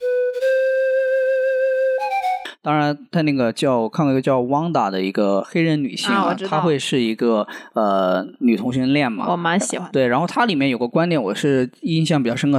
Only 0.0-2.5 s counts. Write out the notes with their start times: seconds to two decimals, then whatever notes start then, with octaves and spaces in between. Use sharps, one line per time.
0.01 B4
0.33 B4
0.41 C5
1.99 G#5
2.10 G5
2.22 F#5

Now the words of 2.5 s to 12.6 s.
当然，他那个叫我看过一个叫汪达的一个黑人女性啊她会是一个呃女同性恋嘛，我蛮喜欢。对，然后它里面有个观点，我是印象比较深刻。